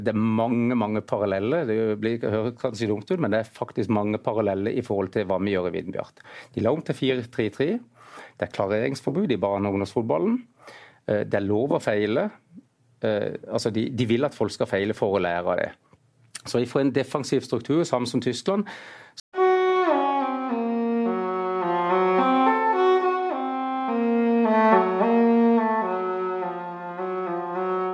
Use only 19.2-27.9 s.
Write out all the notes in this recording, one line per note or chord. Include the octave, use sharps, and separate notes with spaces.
F#4
C#4
C4
A#3
F#3
F3
F#3
C4
A4
F#4
F#4
C4
A#3
A3
F#3
A#3
A3
F#3
F3
F#3
F3
F#3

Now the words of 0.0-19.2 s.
Det er mange mange paralleller. Det blir, høres kanskje dumt ut, men det er faktisk mange paralleller i forhold til hva vi gjør i Vindbjart. De la om til 4-3-3. Det er klareringsforbud i barne- og ungdomsfotballen. Eh, det er lov å feile. Eh, altså de, de, vil at folk skal feile for å lære av det. Så for en defensiv struktur, samme som Tyskland